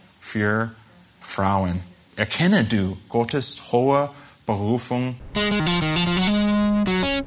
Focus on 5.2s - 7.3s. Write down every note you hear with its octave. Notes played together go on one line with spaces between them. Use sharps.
G#3
G#3
D#3
F3
D#3
F3
F3
F#3
G#3
F#3
C#4